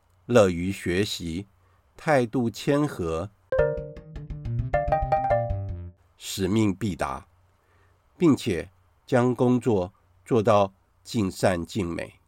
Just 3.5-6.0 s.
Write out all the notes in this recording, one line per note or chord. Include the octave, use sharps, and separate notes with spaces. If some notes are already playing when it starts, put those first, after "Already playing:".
C5
D3 A#4 D5
D3
D#3
D3
D3
A#2
C3
D3 D5 F5
D3 D#5 G5
C3
C3 D#5 G5
G5
A#2 D5 F5
G2
F2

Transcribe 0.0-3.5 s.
乐于学习、态度谦和、